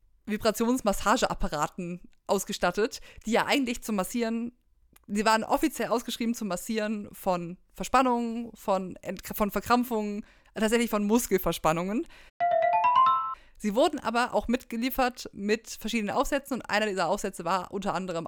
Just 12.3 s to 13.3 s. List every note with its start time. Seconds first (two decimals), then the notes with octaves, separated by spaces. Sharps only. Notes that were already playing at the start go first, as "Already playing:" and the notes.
12.40 F5
12.51 E5
12.62 F5
12.73 A5
12.84 B5
12.96 C6
13.06 E6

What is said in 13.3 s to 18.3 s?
Sie wurden aber auch mitgeliefert mit verschiedenen Aufsätzen und einer dieser Aufsätze war unter anderem